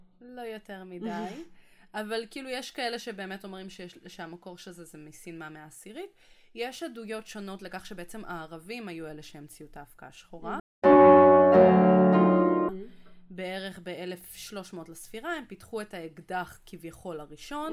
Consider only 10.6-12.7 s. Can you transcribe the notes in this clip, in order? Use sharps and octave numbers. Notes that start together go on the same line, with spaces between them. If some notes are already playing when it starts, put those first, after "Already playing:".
F#2 D4 C#6
D2 F#3 A#4 F5
D#4 F4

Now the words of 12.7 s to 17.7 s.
Mm-hmm. בערך ב-1300 לספירה הם פיתחו את האקדח כביכול הראשון.